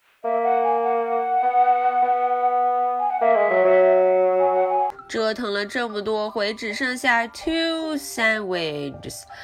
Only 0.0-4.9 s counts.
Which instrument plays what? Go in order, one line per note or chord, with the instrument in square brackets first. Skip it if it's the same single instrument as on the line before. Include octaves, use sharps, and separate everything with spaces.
[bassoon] A#3 [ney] E5
[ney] F#5
G#5
F#5
[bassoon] B3
B3
[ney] G#5
F#5
[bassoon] A#3 [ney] E5
[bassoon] G#3
F#3
F#3
[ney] G#5
F#5
G#5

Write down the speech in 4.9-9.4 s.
折腾了这么多回，只剩下 two sandwiches，